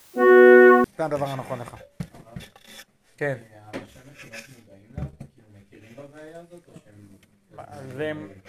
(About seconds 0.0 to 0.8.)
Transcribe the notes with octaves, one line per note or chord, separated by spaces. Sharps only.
B3 F#4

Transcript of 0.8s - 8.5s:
זה הדבר הנכון לך. כן. על זה הם